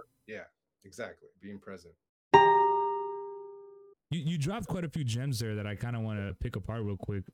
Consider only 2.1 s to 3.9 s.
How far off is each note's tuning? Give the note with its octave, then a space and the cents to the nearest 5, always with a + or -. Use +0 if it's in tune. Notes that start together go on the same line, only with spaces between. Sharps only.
G4 +35 A#5 +0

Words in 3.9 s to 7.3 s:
You, you dropped quite a few gems there that I kind of want to pick apart real quick.